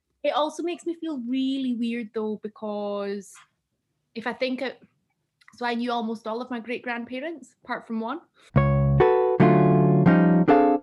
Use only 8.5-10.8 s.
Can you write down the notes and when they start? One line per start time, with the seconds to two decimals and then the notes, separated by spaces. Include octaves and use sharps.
8.56 C#2 C#5
9.00 F#4 A4 B4
9.40 D3 F#3 A3 C#4 F4
10.06 F3 G3 C#4 D#4
10.48 C4 D4 G#4 A4 F5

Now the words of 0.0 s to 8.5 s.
It also makes me feel really weird though, because if I think it, so I knew almost all of my great grandparents, apart from one,